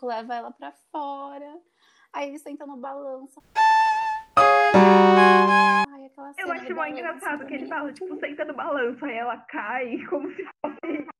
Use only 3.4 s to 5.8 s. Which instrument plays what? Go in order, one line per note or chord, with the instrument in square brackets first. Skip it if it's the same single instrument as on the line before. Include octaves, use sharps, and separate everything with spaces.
[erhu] A5
[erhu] G#4 [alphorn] C#5 [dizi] F5 [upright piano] D#6
[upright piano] G3 [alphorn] F#4 [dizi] A#5
[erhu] G#5 [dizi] C6
[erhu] G#5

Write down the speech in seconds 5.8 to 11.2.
Ai, aquela cena Eu acho mó engraçado que ele fala, tipo, senta no balanço, aí ela cai, como se fosse.